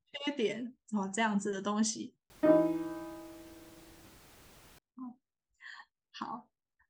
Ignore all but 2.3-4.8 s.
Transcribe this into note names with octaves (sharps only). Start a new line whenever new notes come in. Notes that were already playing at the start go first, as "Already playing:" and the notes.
E3 D#4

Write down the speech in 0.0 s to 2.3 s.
缺点，哦，这样子的东西，